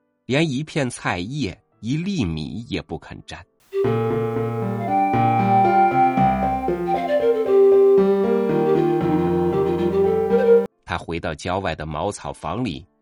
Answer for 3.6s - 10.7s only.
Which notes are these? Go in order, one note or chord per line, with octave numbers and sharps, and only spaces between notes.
G4
A#2 A4
A#2
A#2
G3
F5
D4 G5
A#2
G3
F4
C3
C2
C4
F3
G5
C4 F5
D5
C4 A#4
A4
C4 G4
C4
G3
A#3
D#3 F4
G4
D#3 F4
F2 F4
D#4
F4
D#3
F2 G4
F4
G3 F4
G4
G4 A4
G3 A#4
C5
A#4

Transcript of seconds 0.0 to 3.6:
连一片菜叶、一粒米也不肯沾，